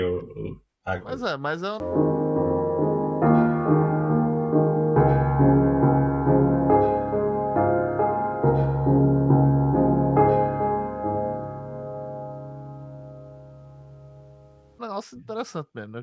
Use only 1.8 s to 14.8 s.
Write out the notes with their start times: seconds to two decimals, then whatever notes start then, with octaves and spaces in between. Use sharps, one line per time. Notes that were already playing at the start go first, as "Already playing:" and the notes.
Already playing: F2 D#4
1.92 D#3 G#3
2.36 F2
2.79 D#3 G#3
3.22 D#2 F4
3.66 D#3 G#3
4.09 D#2
4.53 D#3 G#3
4.96 C#2 G#4
5.39 C#3 F3 G#3
5.82 C#2
6.26 C#3 F3 G#3
6.70 G#2 G#4
7.12 G#3
7.56 G#2 F4
7.99 G#3 G#4
8.43 C#2 A#4
8.86 C#3 F3 G#3
9.30 C#2
9.73 C#3 F3 G#3
10.16 G#2 G#4
10.60 G#3
11.04 G#2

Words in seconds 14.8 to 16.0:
negócio interessante mesmo, né?